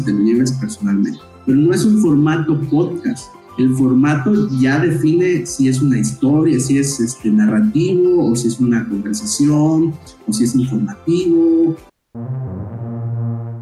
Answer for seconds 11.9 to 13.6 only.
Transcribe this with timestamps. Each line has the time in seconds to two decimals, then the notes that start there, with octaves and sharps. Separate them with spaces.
12.15 A#2
12.25 C3
12.47 F#2
12.58 G#2
12.69 A#2
13.12 A#2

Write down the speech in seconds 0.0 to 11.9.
te lo lleves personalmente. Pero no es un formato podcast. El formato ya define si es una historia, si es este, narrativo, o si es una conversación, o si es informativo,